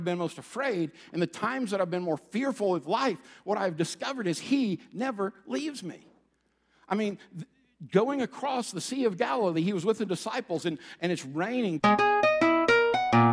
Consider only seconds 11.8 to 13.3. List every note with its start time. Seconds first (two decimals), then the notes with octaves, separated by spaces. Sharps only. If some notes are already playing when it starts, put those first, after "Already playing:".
11.84 G#3
11.99 G#4
12.23 D#5
12.41 E4
12.68 A#4
12.94 F#5
13.13 A#2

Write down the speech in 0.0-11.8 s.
been most afraid, in the times that I've been more fearful of life, what I've discovered is He never leaves me. I mean, going across the Sea of Galilee, he was with the disciples, and, and it's raining